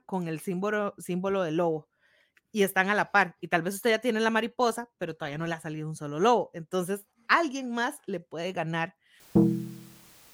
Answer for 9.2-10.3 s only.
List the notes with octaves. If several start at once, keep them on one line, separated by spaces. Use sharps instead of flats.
C3 F3 G#3 E4 A#4